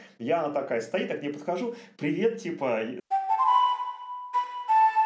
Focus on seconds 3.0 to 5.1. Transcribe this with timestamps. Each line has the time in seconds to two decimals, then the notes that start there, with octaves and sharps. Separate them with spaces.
3.11 G5
3.29 A5
3.39 C6
3.46 B5
4.34 B5
4.69 A5